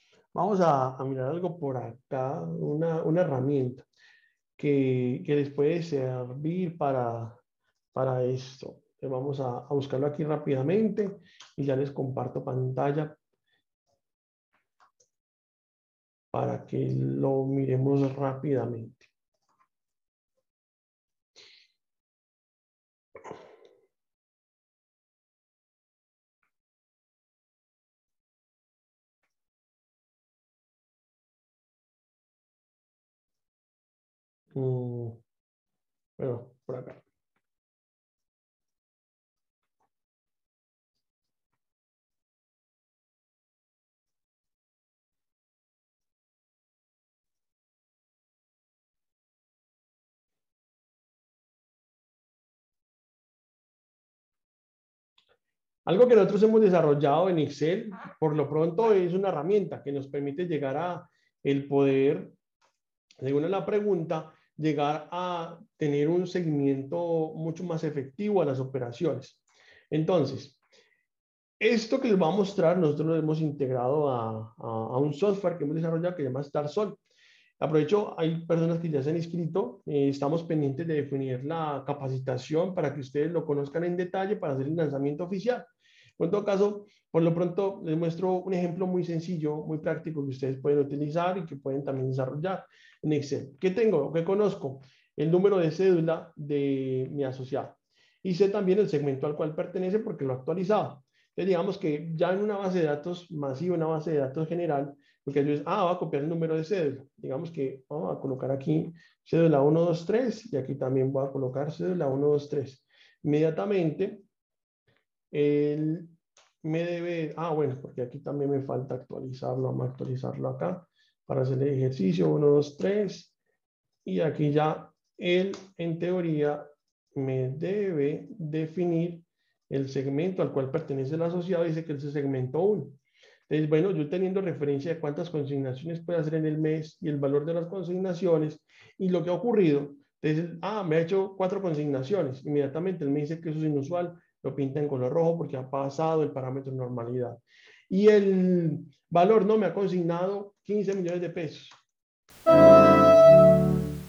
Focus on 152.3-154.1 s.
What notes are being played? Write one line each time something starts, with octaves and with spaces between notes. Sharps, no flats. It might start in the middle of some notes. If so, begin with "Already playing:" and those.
F#2 D3 G3 C4 E4 E5
D2 D3 F#3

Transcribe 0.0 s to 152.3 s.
Vamos a, mirar algo por acá, una, herramienta que, les puede servir para, para esto. Vamos a, a buscarlo aquí rápidamente y ya les comparto pantalla para que lo miremos rápidamente. Bueno, por acá. Algo que nosotros hemos desarrollado en Excel, por lo pronto, es una herramienta que nos permite llegar a el poder, según la pregunta, llegar a tener un seguimiento mucho más efectivo a las operaciones. Entonces, esto que les voy a mostrar, nosotros lo hemos integrado a, a, un software que hemos desarrollado que se llama StarSol. Aprovecho, hay personas que ya se han inscrito, eh, estamos pendientes de definir la capacitación para que ustedes lo conozcan en detalle para hacer el lanzamiento oficial. En todo caso, por lo pronto les muestro un ejemplo muy sencillo, muy práctico que ustedes pueden utilizar y que pueden también desarrollar en Excel. ¿Qué tengo? ¿Qué conozco? El número de cédula de mi asociado. Y sé también el segmento al cual pertenece porque lo he actualizado. Entonces, digamos que ya en una base de datos masiva, una base de datos general, lo que yo es, ah, voy a copiar el número de cédula. Digamos que vamos a colocar aquí cédula 123 y aquí también voy a colocar cédula 123. Inmediatamente, el me debe, ah, bueno, porque aquí también me falta actualizarlo, vamos a actualizarlo acá para hacer el ejercicio 1, 2, 3 y aquí ya él en teoría me debe definir el segmento al cual pertenece el asociado, dice que es el segmento 1. Entonces Entonces, bueno, yo teniendo referencia de cuántas consignaciones puede hacer en el mes y el valor de las consignaciones y lo que ha ocurrido, entonces, ah, me ha hecho cuatro consignaciones. Inmediatamente él me dice que eso es inusual, lo pinta en color rojo porque ha pasado el parámetro de normalidad. Y el valor no me ha consignado 15 millones de pesos.